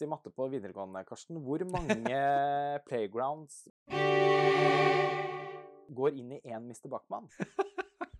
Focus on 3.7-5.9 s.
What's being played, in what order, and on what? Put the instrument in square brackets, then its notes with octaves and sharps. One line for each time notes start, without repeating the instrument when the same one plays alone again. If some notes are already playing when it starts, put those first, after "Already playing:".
[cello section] D3 F#4 G4